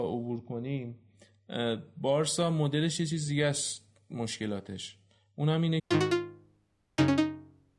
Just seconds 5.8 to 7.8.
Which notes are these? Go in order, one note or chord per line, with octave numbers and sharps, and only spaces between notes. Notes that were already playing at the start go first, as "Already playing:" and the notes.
G#2 D#3 F4
F#4
F4
F#2 C#3 D#4
C#4
D#4